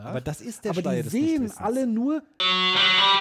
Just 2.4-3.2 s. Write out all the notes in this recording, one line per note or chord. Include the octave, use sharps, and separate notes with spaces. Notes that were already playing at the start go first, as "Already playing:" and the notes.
Already playing: F#3
G3
F#3
G3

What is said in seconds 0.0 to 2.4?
nach. Aber das ist der Aber Schleier die sehen alle nur,